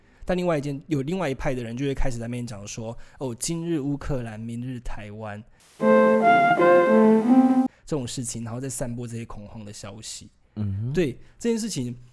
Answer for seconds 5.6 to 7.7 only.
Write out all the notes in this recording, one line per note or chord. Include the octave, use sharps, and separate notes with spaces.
A3 C5
F5
F4 C5
A3
B3 C4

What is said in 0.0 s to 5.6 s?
但另外一件，有另外一派的人就会开始在那边讲说：“哦，今日乌克兰，明日台湾